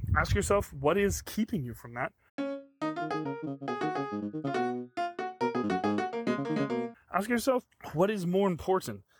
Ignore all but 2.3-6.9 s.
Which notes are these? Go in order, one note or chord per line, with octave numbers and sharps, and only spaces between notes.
C#4
D#3 D#4
F4
D#3
G#4
D#3
C#3 A#4
D#3
C#3
C#3
B2 G#4
D#3 F#4
C#3 G#4
G#2
G#2
D#3
C#3
F4
B2 F#4
F4
F#4
B2 A#4
B2 G#4
G#2
F#2 F#4
G#2 G#4
F#4
A#3
B2 G#3
C#3
D#3 A#3
G#3
C#3
B2 A#3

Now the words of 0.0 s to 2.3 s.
ask yourself what is keeping you from that?